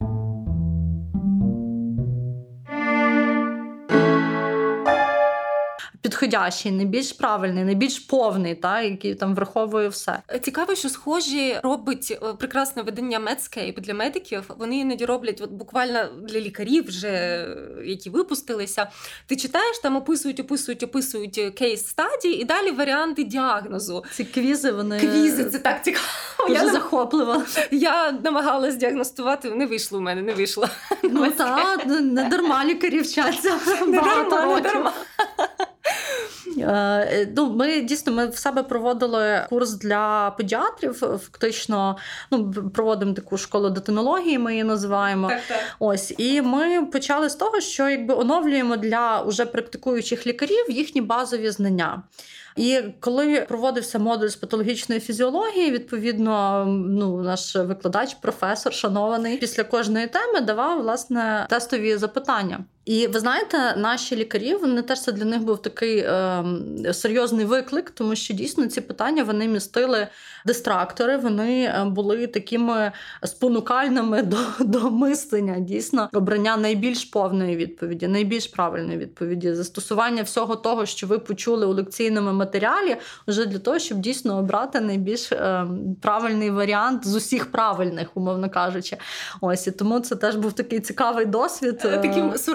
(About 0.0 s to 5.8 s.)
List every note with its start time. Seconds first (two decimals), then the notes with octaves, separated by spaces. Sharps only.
0.01 A2
0.46 E2
1.14 G3
1.41 A#2
1.98 B2
2.68 A#3 D4
3.89 E3 A3 C#4
4.86 D5 F5 G#5 A6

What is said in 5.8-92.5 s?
підходящий, найбільш правильний, найбільш повний, та який там враховує все. Цікаво, що схожі робить е, прекрасне видання Medscape для медиків. Вони іноді роблять от буквально для лікарів, вже які випустилися. Ти читаєш там, описують, описують, описують описують кейс стадії і далі варіанти діагнозу. Ці квізи вони квізи, це так цікаво. Дуже я захопливо. Я намагалась діагностувати, не вийшло у мене, не вийшло. Ну так, не дарма лікарі вчаться. Не дарма, не дарма. Е, ну, Ми дійсно ми в себе проводили курс для педіатрів. Фактично, ну проводимо таку школу дитинології, ми її називаємо. Так, так. Ось і ми почали з того, що якби оновлюємо для уже практикуючих лікарів їхні базові знання. І коли проводився модуль з патологічної фізіології, відповідно, ну наш викладач, професор, шанований, після кожної теми давав власне тестові запитання. І ви знаєте, наші лікарі вони теж це для них був такий е, серйозний виклик, тому що дійсно ці питання вони містили дистрактори, вони е, були такими спонукальними до до мислення, дійсно обрання найбільш повної відповіді, найбільш правильної відповіді, застосування всього того, що ви почули у лекційному матеріалі, вже для того, щоб дійсно обрати найбільш е, правильний варіант з усіх правильних, умовно кажучи. Ось і тому це теж був такий цікавий досвід. Е, таким